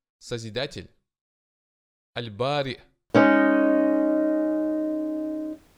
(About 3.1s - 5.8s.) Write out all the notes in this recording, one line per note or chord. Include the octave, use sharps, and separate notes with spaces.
G#3 C#4 D#4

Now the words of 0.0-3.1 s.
Созидатель. Аль-Бари–